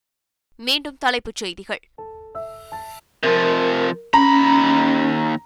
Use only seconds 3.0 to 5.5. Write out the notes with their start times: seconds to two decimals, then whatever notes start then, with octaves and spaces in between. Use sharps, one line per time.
3.23 C3 F3 A#4
4.14 D#2 C#4 A#5 B5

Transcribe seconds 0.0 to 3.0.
மீண்டும் தலைப்புச் செய்திகள்.